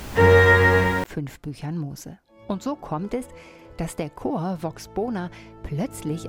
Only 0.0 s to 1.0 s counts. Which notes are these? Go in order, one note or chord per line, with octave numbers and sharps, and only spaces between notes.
F#2 A#4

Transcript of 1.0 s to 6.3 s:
fünf Büchern Mose. Und so kommt es, dass der Chor Vox Bona plötzlich